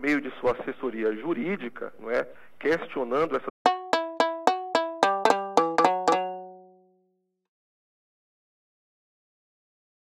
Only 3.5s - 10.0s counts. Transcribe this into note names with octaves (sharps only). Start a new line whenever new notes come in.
F#4
E4
E4
F#4
E4
G3
A3
G3
E3
E3
F#3
E3
F#3